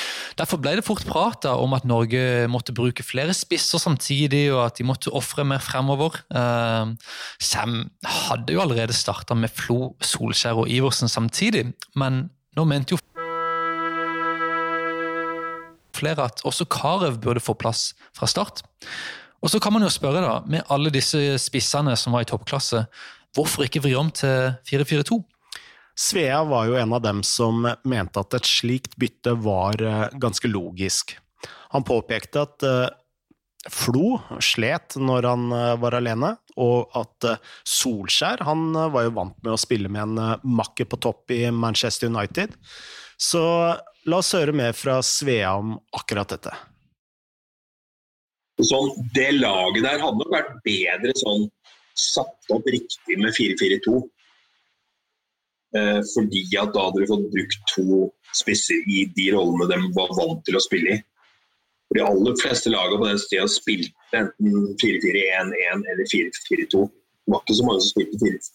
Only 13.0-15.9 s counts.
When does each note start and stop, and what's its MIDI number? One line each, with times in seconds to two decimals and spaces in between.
13.17 15.72 52
13.17 15.72 64